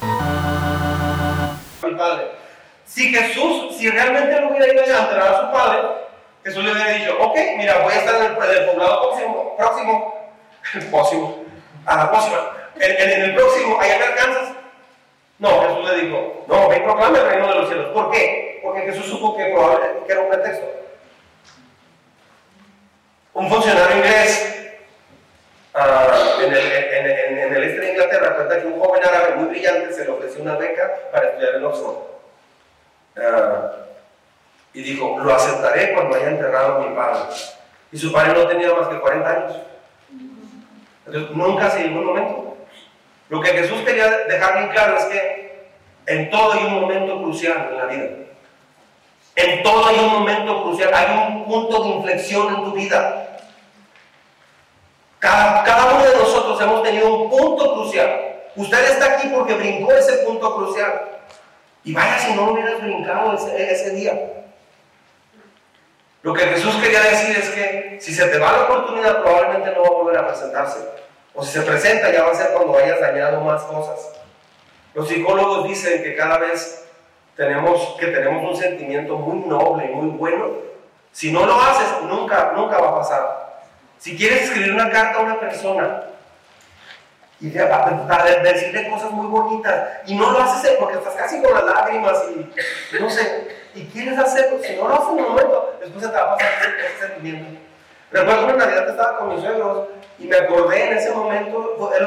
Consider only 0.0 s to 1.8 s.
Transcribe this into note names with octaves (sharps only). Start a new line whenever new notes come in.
A2 B4 A#5
F2 D3 F#5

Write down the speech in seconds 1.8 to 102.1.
mi padre. Si Jesús, si realmente lo hubiera ido a enterrar a su padre, Jesús le hubiera dicho, ok, mira, voy a estar en el, poblado próximo, próximo, próximo, a la próxima, en, en, el próximo, allá me alcanzas. No, Jesús le dijo, no, ven, proclama el reino de los cielos. ¿Por qué? Porque Jesús supo que probablemente era un pretexto. Un funcionario inglés uh, en, el, en, este de Inglaterra cuenta que un joven árabe muy brillante se le ofreció una beca para estudiar en Oxford. Uh, y dijo, lo aceptaré cuando haya enterrado a mi padre. Y su padre no tenía más que 40 años. Entonces, nunca se llegó un momento. Lo que Jesús quería dejar bien claro es que en todo hay un momento crucial en la vida. En todo hay un momento crucial, hay un punto de inflexión en tu vida. Cada, cada uno de nosotros hemos tenido un punto crucial. Usted está aquí porque brincó ese punto crucial. Y vaya si no hubieras brincado ese, ese día. Lo que Jesús quería decir es que si se te va la oportunidad, probablemente no va a volver a presentarse. O si se presenta, ya va a ser cuando hayas dañado más cosas. Los psicólogos dicen que cada vez tenemos, que tenemos un sentimiento muy noble y muy bueno. Si no lo haces, nunca, nunca va a pasar. Si quieres escribir una carta a una persona y para decirle cosas muy bonitas y no lo haces porque estás casi con las lágrimas y no sé, y quieres hacerlo, si no lo haces en un momento, después se te va a pasar ese sentimiento. Recuerdo una Navidad que estaba con mis suegros y me acordé en ese momento, era